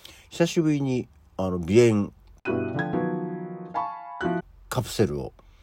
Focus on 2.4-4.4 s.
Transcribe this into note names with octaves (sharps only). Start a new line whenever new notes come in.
G2 B2 E4 F#4 F#6 D#7
D3 F3 G5 G#6
D#3 F3 F#3 B3
F5 G#5 A5 B5 C#6
F3 E4 F#4 F#6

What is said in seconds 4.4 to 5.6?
カプセルを、